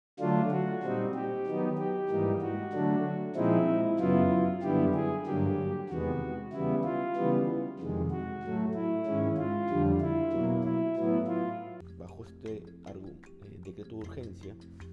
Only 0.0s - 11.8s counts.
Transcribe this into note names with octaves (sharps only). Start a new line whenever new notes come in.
D3 F#3 A3 D4 F4
F#4
A#2 G3 C4 D#4
G4
D#3 F#3 B3 D#4
G4
G#2 E3 G3 A#3 D#4
F#4
D3 F#3 A3 D4
A#2 F3 G#3 C4 D#4 E4
F#2 C#3 F#3 B3 E4 F4
F#2 D3 G3 B3 E4 G4
G#4
G2 D3 F#3 A#3 G4
E2 C3 D#3 G#3 B3 F#4
C#3 E3 G3 B3 E4
F4
C#3 E3 G3 B3
F2 C3 D#3 G#3
F#4
A2 F#3 A3
E4
G#2 D#3 G#3 C#4
F4
F2 D3 G3
E4
B2 F#3 A#3
E4
A2 F#3 B3 E4
F4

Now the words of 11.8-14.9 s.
bajo este eh, decreto de urgencia.